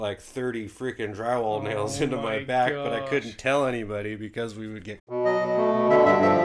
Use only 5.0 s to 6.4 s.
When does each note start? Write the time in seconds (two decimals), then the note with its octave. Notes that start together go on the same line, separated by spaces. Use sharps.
5.09 B2
5.25 F#3 D#5
5.41 B2
5.57 A3
5.74 B2
5.89 D3 E5
6.05 G2 E5
6.22 F3 E5